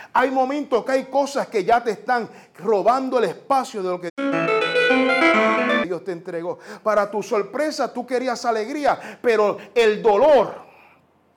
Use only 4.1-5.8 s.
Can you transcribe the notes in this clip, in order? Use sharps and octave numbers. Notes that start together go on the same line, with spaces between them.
C#4
E3
A4
B4
B4
C4
F5
E4
A3
B3
D5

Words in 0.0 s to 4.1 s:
Hay momentos que hay cosas que ya te están robando el espacio de lo que